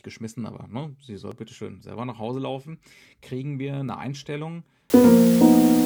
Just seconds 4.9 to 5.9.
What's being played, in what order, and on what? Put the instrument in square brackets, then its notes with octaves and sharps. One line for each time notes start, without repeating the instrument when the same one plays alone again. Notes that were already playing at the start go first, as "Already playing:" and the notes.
[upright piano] B3
[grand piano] F3 [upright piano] A#3
[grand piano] B3 D#4